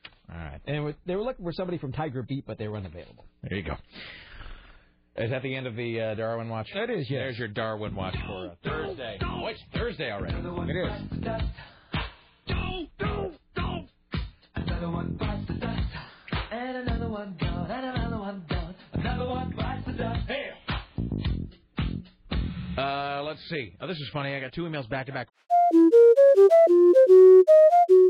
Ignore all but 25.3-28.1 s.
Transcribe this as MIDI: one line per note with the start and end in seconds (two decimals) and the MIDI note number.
25.51 25.71 77
25.72 25.88 64
25.92 26.12 70
26.16 26.35 73
26.36 26.46 67
26.50 26.68 76
26.68 26.92 65
26.94 27.06 72
27.08 27.40 66
27.48 27.70 75
27.71 27.83 77
27.89 28.07 66